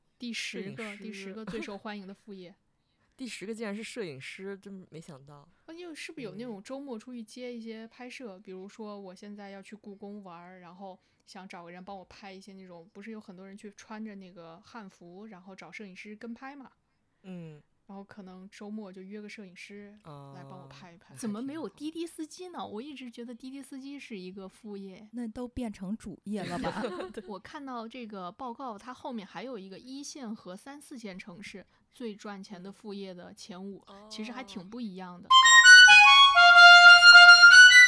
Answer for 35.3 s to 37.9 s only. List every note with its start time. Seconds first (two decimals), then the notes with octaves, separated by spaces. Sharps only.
35.31 C6
35.44 A#6
35.64 F#6
35.88 G#5
36.05 C#6
36.35 F5
36.55 F5
36.88 F6
37.14 F5
37.27 F6
37.51 F#6
37.70 B6